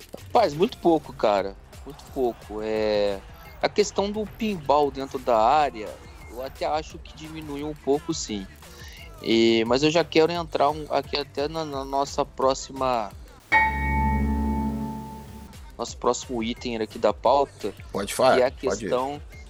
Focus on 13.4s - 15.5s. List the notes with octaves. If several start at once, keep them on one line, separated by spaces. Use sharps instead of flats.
C#2 F#3 A3 A5 A#6 C#7